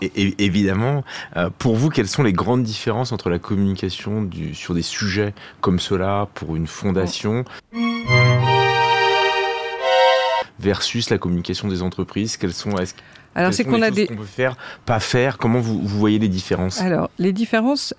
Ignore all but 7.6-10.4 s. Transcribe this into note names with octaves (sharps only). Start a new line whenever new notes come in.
A#3 C#6
G#1 B2 C6 C7
G4 A#4 D#5 G5 A#5
C5 E5 F#5 A#5